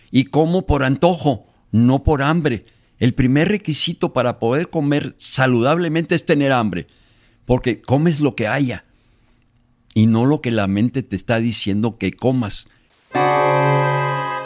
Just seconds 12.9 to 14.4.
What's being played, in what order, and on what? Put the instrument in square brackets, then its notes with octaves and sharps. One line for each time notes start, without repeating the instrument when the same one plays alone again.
[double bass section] C#3 [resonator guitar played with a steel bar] D4 F#4 [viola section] C5 [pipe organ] D#5 G#5 B5